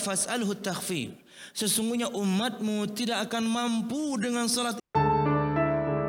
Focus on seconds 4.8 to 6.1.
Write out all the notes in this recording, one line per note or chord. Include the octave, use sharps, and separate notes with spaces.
D2 D3 G#3 A4 A5
D4 D5
E4 E5
D3 G#3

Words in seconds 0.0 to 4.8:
fas'alhu takhfif. Sesungguhnya umatmu tidak akan mampu dengan salat